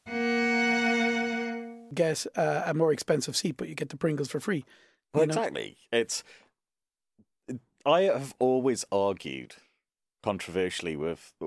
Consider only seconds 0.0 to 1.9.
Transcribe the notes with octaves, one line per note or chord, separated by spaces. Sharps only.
A#3 F#5